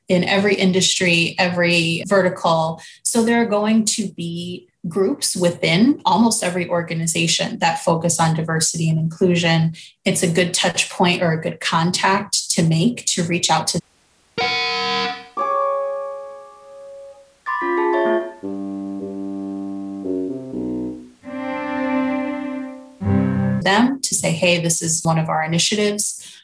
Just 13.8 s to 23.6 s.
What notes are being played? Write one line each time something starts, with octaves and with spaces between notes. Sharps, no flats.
A#4 F#5
G#4 C#5 D6
B5 C6 D6 A6
C#4 F4 B6
F4 G#4 A5
C#5 E5 C#6 A6
A3 B3 F4 A6
G2
G2
F#2
C3
B1
C4 D4
G2 C3